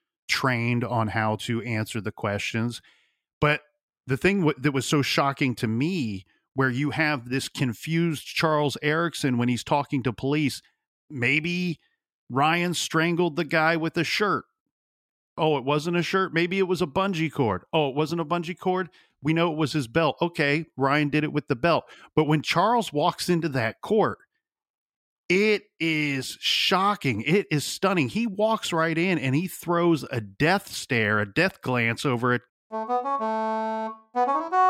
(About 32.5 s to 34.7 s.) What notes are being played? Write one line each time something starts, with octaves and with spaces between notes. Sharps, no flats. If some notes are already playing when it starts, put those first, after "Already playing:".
A3
B3
C#4
A3
B3
C#4
D#4
E4
F#4